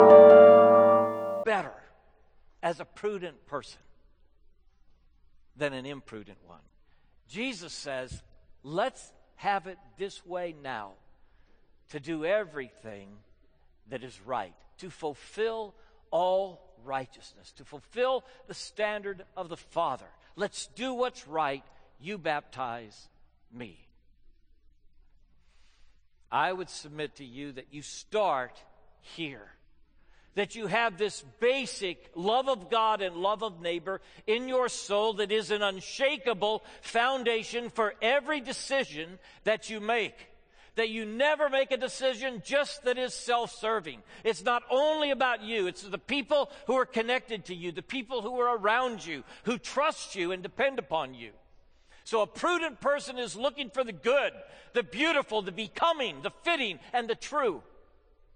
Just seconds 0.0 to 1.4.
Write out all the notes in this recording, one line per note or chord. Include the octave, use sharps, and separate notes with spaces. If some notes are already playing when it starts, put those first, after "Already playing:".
Already playing: A2 G3 A#3 A#4
D5
F5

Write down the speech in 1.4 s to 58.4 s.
better as a prudent person than an imprudent one. Jesus says, let's have it this way now to do everything that is right, to fulfill all righteousness, to fulfill the standard of the Father. Let's do what's right. You baptize me. I would submit to you that you start here. That you have this basic love of God and love of neighbor in your soul that is an unshakable foundation for every decision that you make that you never make a decision just that is self-serving. It's not only about you, it's the people who are connected to you, the people who are around you, who trust you and depend upon you. So a prudent person is looking for the good, the beautiful, the becoming, the fitting, and the true.